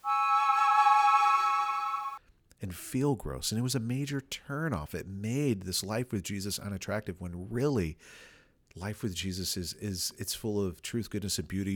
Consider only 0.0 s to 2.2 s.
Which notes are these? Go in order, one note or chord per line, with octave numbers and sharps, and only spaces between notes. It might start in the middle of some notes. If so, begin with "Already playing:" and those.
G#5 C#6 E6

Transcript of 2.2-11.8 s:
and feel gross. And it was a major turnoff. It made this life with Jesus unattractive when really life with Jesus is is it's full of truth, goodness, and beauty.